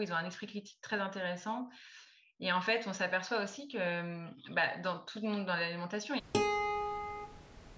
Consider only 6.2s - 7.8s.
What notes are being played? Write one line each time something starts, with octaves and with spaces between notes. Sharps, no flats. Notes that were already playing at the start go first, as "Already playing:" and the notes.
G#4